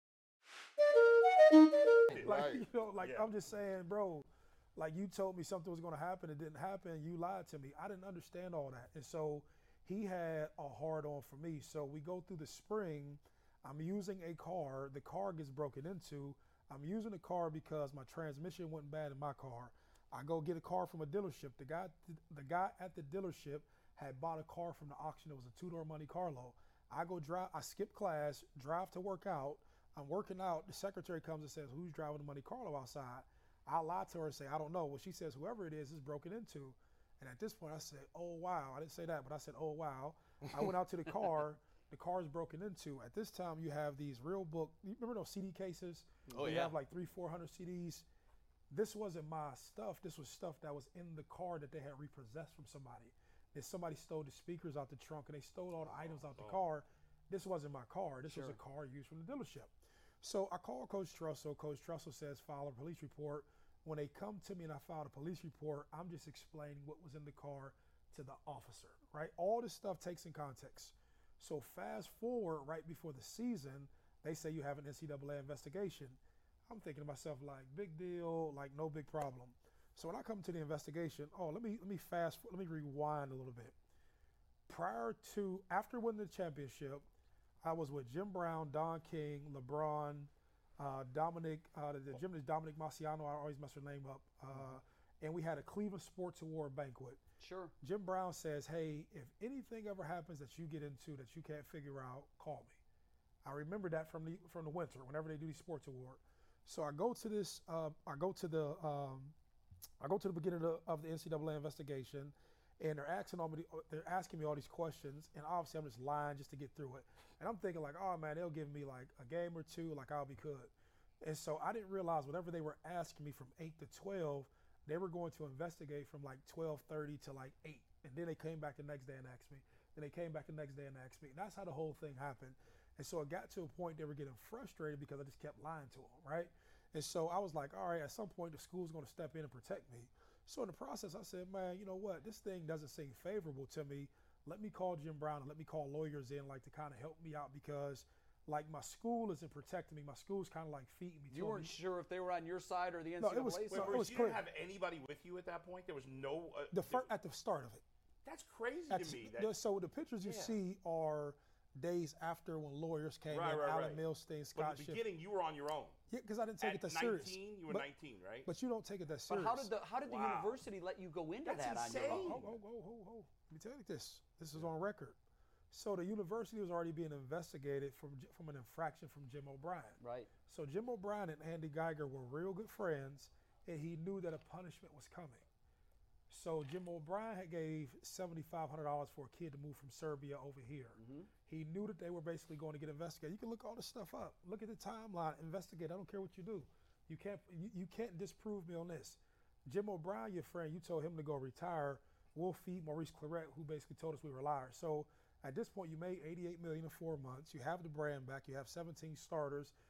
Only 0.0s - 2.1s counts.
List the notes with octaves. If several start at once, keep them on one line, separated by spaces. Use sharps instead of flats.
D5
A#4
F#5
D#5
D#4
D5
A#4